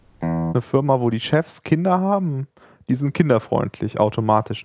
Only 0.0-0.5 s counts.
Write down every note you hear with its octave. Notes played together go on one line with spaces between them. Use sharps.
E2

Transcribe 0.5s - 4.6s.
eine Firma, wo die Chefs Kinder haben, die sind kinderfreundlich automatisch,